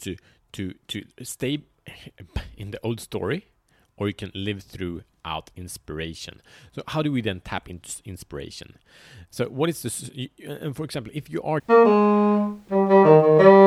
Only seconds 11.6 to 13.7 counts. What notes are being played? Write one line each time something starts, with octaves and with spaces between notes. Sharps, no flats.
A#3
G#3
G3
G3
D#3
D#3
G3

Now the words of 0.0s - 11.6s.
to to to stay in the old story, or you can live through out inspiration. So how do we then tap into inspiration? So what is this? And for example, if you are